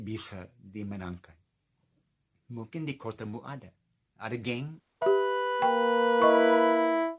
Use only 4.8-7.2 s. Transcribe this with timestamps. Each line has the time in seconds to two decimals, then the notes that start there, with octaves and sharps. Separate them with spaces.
5.02 G4 B4 E5
5.62 A#3 G5
6.22 E4 D#5 C#6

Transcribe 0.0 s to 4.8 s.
bisa dimenangkan. Mungkin di kotamu ada ada geng,